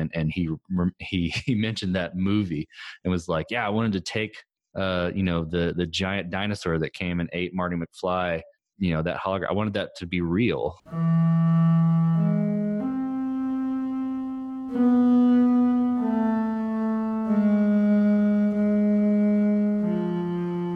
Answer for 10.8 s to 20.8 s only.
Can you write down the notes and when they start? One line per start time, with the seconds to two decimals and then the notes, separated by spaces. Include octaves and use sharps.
10.88 E3
12.16 G#3
12.80 C4
14.71 B3
16.00 A3
17.27 G#3
18.55 G#3
19.82 F3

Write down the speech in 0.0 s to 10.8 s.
and, and he he he mentioned that movie and was like yeah i wanted to take uh you know the the giant dinosaur that came and ate marty mcfly you know that hologram i wanted that to be real.